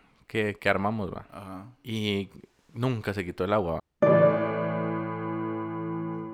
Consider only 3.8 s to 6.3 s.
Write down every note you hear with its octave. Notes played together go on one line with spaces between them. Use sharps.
A2 E3 D5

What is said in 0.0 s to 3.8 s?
qué, qué armamos, va. Ajá. Y nunca se quitó el agua.